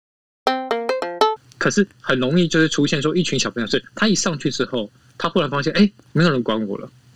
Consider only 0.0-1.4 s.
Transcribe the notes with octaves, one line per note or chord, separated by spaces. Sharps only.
C4
A#3
C5
F3
A4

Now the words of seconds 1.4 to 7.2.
可是很容易就是出现说一群小朋友，所以他一上去之后，他忽然发现哎，没有人管我了，